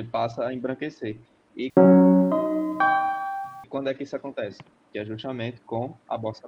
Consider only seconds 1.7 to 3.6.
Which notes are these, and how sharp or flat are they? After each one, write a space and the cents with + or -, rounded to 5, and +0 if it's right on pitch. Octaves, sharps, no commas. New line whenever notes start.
F#3 +0 C#4 +0
D#4 +0 D#5 +20 C6 -40
G5 +0 C#6 +45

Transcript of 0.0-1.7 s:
ele passa a embranquecer. E